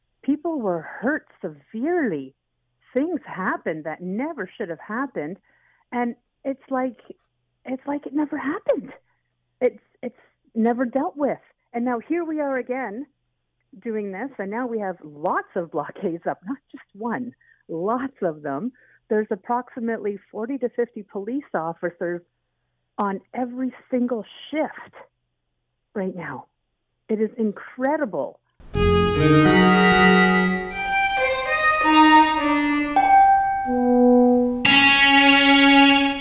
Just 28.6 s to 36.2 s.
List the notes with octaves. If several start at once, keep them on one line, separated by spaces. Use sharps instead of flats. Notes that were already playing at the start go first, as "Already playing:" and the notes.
F1 G#4
D3 D#4 A#4
F#3 F#4 G#4 A#4 B6
F#3
G5
C5
D#5
D#4
D4
G5
B3
C#4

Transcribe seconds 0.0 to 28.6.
People were hurt severely. Things happened that never should have happened. And it's like it's like it never happened. It's it's never dealt with. And now here we are again, doing this, and now we have lots of blockades up, not just one, lots of them. There's approximately 40 to 50 police officers on every single shift right now. It is incredible